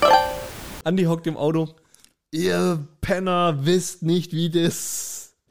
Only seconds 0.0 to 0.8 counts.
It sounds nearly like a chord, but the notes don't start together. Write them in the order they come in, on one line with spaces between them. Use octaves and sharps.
D5 E5 C5 A5 G5